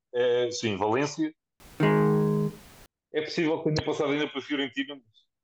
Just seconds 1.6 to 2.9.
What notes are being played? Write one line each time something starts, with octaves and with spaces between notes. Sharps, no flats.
D#3 G#3